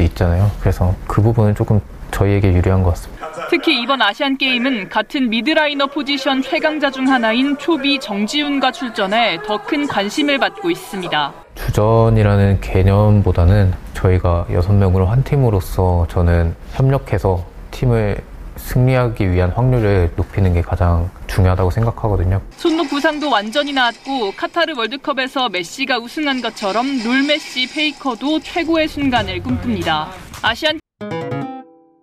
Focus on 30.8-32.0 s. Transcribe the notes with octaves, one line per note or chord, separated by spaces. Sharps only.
G#3
E3
C#3
C#3
C4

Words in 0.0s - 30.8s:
있잖아요. 그래서 그 부분은 조금 저희에게 유리한 것 같습니다. 특히 이번 아시안 게임은 같은 미드라이너 포지션 최강자 중 하나인 초비 정지훈과 출전해 더큰 관심을 받고 있습니다. 주전이라는 개념보다는 저희가 여섯 명으로 한 팀으로서 저는 협력해서 팀을 승리하기 위한 확률을 높이는 게 가장 중요하다고 생각하거든요. 손목 부상도 완전히 나았고 카타르 월드컵에서 메시가 우승한 것처럼 롤 메시 페이커도 최고의 순간을 꿈꿉니다. 아시안